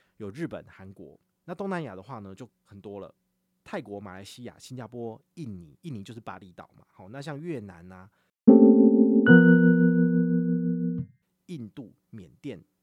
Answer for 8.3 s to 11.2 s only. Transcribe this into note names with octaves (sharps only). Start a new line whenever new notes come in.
A3 A#3 C4 C#4 G4 A4
F3 B3 A#4 F#6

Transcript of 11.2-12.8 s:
印度、缅甸、